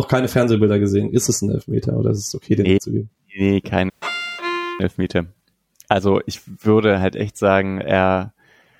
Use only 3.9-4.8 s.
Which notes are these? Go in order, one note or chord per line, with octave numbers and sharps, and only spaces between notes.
F5
F4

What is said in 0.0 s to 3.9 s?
noch keine Fernsehbilder gesehen. Ist es ein Elfmeter oder ist es okay, den nee, zu geben? Nee, kein